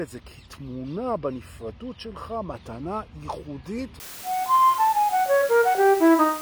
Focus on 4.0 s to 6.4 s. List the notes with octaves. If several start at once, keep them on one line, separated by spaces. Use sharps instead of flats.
F#5
C6
A5
G#5
F#5
C#5
A#4
F#5
G4
E4
D#4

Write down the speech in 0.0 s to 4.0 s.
את זה כתמונה בנפרדות שלך, מתנה ייחודית